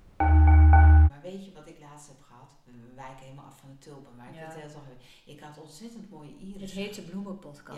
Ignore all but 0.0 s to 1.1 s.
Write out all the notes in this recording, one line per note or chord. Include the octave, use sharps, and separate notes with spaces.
D#2
D#2
D#2